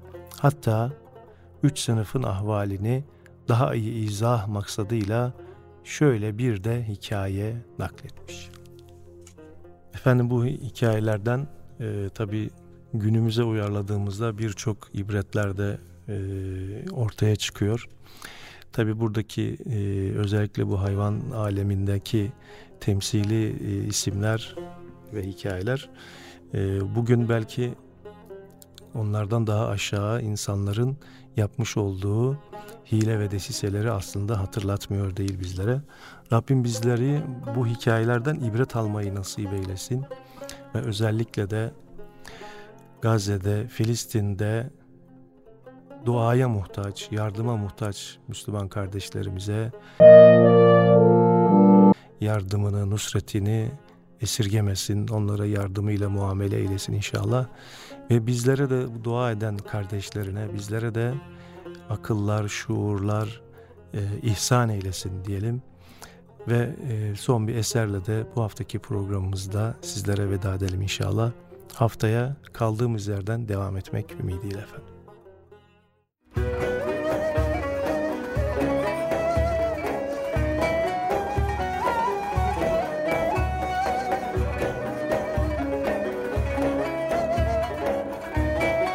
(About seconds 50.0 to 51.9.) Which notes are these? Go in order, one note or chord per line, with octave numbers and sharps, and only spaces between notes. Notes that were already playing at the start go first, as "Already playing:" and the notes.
Already playing: A#2 F3 A#3 D#5
D5
A4
A#2 G3 B3 D4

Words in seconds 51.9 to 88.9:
yardımını, nusretini esirgemesin, onlara yardımıyla muamele eylesin inşallah. Ve bizlere de dua eden kardeşlerine, bizlere de akıllar, şuurlar e, ihsan eylesin diyelim. Ve e, son bir eserle de bu haftaki programımızda sizlere veda edelim inşallah. Haftaya kaldığımız yerden devam etmek ümidiyle efendim.